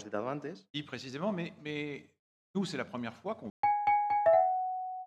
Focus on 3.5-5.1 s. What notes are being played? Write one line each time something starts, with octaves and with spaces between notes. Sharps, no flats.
G#5
G#5
G#5
E5
F#5